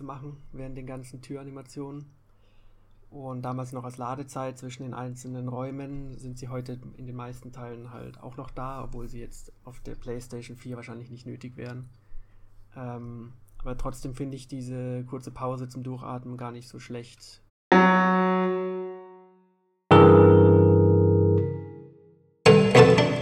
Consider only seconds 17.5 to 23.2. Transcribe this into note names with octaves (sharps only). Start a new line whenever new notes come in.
F#3
G2 C#3 E3 G#4 A#4
G2 A4 F#5 G#5 A#5
B1 F2 B3 F#4 A4 A5
D4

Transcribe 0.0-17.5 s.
machen während den ganzen Türanimationen. Und damals noch als Ladezeit zwischen den einzelnen Räumen sind sie heute in den meisten Teilen halt auch noch da, obwohl sie jetzt auf der PlayStation 4 wahrscheinlich nicht nötig wären. Ähm, aber trotzdem finde ich diese kurze Pause zum Durchatmen gar nicht so schlecht.